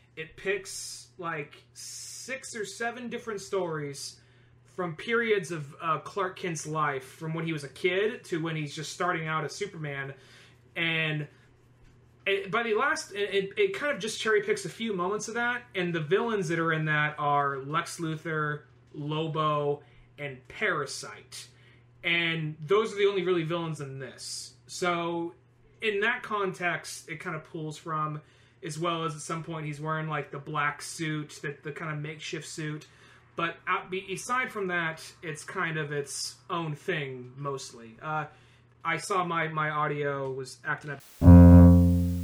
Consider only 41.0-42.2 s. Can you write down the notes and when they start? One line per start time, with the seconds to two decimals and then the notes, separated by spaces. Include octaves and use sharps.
41.23 F2